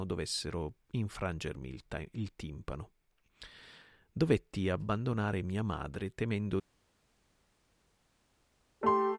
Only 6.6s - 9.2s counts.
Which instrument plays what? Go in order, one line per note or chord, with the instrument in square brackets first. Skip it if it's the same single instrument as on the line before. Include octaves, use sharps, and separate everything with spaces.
[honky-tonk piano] A3 C6 [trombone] G4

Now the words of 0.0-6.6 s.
dovessero infrangermi il, ta- il timpano. Dovetti abbandonare mia madre temendo